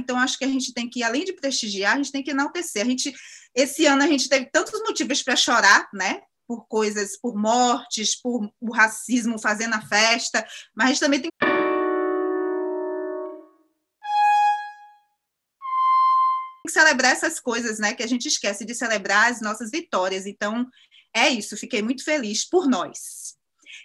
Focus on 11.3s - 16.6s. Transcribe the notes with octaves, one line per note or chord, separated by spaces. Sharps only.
D#4 E4 F#4 A4 D5
G#5
C6